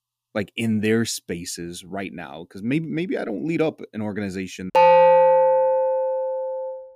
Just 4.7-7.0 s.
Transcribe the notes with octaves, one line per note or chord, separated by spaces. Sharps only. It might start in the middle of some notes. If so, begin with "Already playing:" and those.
C5 A5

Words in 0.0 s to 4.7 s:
like in their spaces right now, because maybe maybe I don't lead up an organization